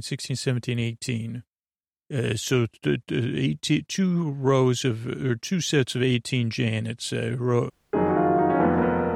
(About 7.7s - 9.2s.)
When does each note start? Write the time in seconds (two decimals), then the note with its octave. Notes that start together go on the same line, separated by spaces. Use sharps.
7.93 F#1 F2 D#3 F#3 G#4
8.09 F#4
8.16 F4
8.38 D#4
8.50 C#4
8.60 F1 F2 F3 B3
8.77 A#3
8.82 B3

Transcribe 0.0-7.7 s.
16, 17, 18. Uh, so th- 18, two rows of, or two sets of 18 Janets uh, ro-